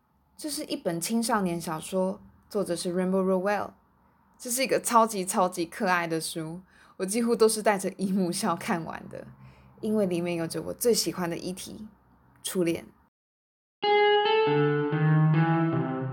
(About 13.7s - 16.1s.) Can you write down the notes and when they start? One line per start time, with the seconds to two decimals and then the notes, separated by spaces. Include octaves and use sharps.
13.84 G#4
14.25 A4
14.47 D3
14.92 D#3
15.34 E3
15.73 C3